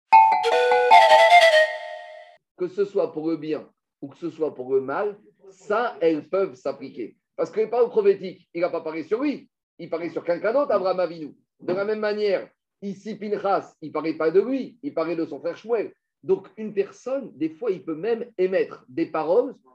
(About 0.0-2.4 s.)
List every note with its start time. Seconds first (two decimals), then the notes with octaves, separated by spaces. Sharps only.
0.13 G5 A5
0.32 F#5 G#5
0.44 A#4
0.51 B4 E5 F#5
0.71 F#5 G#5
0.91 F5 G5 A5
1.00 E5
1.09 D#5 G5 A5
1.18 E5
1.30 F5
1.41 E5
1.51 D#5